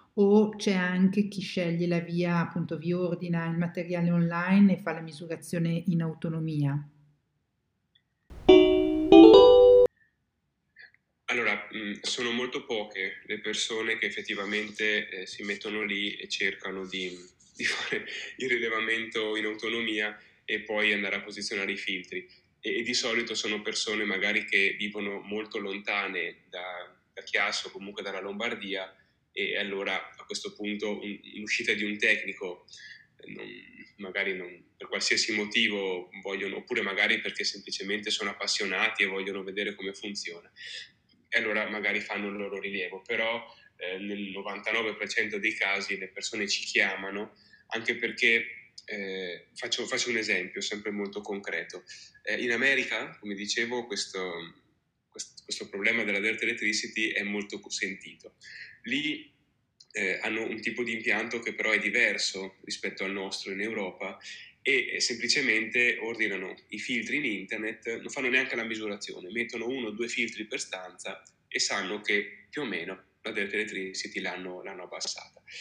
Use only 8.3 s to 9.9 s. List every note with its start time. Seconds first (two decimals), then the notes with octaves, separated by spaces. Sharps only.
8.49 D#4 F#4
9.12 E4 G4
9.23 F#4 A4
9.34 G4 B4